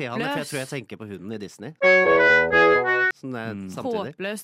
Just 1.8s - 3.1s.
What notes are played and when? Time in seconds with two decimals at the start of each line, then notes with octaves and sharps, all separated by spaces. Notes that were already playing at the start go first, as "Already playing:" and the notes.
1.83 F#3 C#5
2.05 E2 C#5
2.17 B4
2.28 E2
2.51 E2 G#4
2.74 B2
2.86 F#4